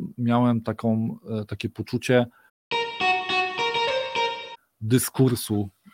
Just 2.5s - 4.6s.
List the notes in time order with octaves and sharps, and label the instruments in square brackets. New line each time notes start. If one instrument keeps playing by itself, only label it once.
[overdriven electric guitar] A#4
F#4
F#4
A#4
A#4
C5
A#4